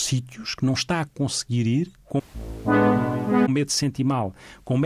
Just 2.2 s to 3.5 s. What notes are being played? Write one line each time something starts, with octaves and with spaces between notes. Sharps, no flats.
A1
A2 G#3 B3 D4
B2
G#3 B3